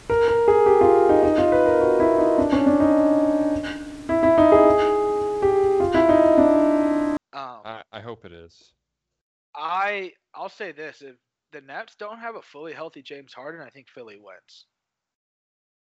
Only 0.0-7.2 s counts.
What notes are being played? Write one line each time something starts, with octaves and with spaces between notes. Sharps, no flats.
A#4
A#4
G#4
G4
F4
D#4
D#4
F4
B4
A#4
F#4
E4
D#4
D4
C#4
D4
D#4
E4
E4
D#4
G#4
G4
F4
E4
D#4
D4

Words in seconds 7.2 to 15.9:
Um, I, I hope it is. I I'll say this: if the Nets don't have a fully healthy James Harden, I think Philly wins.